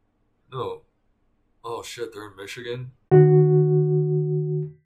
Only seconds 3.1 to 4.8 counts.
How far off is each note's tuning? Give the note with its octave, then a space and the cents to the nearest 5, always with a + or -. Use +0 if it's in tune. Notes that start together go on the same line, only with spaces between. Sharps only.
D#3 -45 F#4 +0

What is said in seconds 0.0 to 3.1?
No, Oh shit, they're in Michigan.